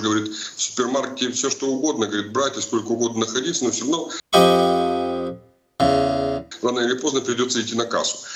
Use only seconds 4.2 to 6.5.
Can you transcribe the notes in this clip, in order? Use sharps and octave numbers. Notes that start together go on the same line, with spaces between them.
F2 F3 G4 D#5 B5 C#6
E2 C#3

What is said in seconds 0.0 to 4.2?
говорит, в супермаркете все что угодно, говорит, брать и сколько угодно находиться, но все равно